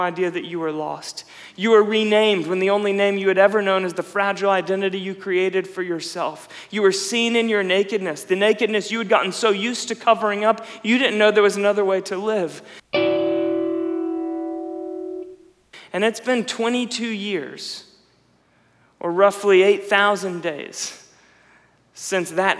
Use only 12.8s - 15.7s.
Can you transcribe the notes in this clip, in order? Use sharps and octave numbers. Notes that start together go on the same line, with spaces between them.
E4 F#4 D5